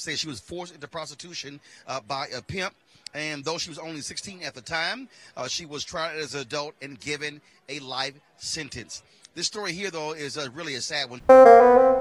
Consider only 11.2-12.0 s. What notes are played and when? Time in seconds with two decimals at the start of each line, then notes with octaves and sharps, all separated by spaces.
11.29 C4
11.46 A#3
11.61 B3
11.77 C4